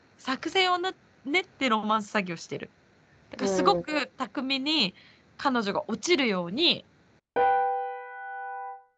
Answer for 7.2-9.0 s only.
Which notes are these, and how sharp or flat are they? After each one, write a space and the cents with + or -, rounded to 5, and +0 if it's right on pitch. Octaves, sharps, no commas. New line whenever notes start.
B4 +0 G5 +0